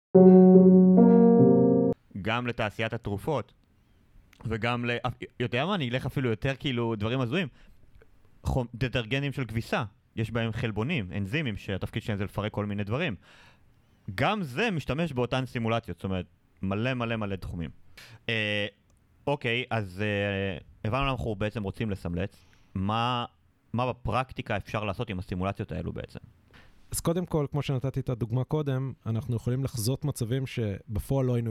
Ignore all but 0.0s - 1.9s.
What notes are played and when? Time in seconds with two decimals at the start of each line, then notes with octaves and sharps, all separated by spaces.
0.15 F#3
0.55 F#3
0.97 A#3
1.38 C3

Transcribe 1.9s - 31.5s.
גם לתעשיית התרופות, וגם ל... יודע מה, אני אלך אפילו יותר כאילו דברים הזויים. דטרגנים של כביסה, יש בהם חלבונים, אנזימים, שהתפקיד שלהם זה לפרק כל מיני דברים. גם זה משתמש באותן סימולציות, זאת אומרת, מלא מלא מלא תחומים. אה, אוקיי, אז אה, הבנו למה אנחנו בעצם רוצים לסמלץ. מה, מה בפרקטיקה אפשר לעשות עם הסימולציות האלו בעצם? אז קודם כל, כמו שנתתי את הדוגמה קודם, אנחנו יכולים לחזות מצבים שבפועל לא היינו